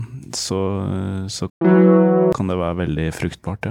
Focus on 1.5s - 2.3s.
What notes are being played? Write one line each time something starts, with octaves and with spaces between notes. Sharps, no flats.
E3 F#3